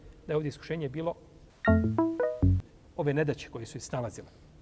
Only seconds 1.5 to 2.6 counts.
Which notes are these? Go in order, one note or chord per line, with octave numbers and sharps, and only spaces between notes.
F2 A3 F6 A#6
A2
E4
B4 D#5
G1 F#2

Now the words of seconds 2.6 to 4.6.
ove nedaće koje su snalazile.